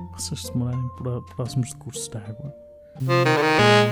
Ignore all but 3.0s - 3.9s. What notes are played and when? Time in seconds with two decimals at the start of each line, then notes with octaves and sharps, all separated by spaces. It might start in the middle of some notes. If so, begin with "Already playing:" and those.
Already playing: C3
3.09 F3
3.25 D#3
3.37 D3
3.42 D#3
3.58 A#2 G#3